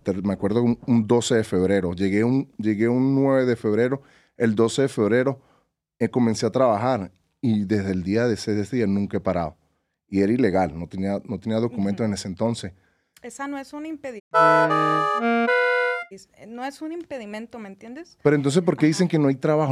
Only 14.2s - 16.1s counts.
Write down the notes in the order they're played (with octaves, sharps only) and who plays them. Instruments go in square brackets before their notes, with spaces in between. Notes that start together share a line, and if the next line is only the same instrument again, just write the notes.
[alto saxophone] D#3 [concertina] A4 B4 E5
[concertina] G#4 D5
[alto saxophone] A#3
[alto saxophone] B4 [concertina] F5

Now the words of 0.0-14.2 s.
me acuerdo un, 12 de febrero, llegué un, llegué un 9 de febrero, el 12 de febrero eh, comencé a trabajar y desde el día de ese, día nunca he parado. Y era ilegal, no tenía, no tenía documento en ese entonces. Esa no es, un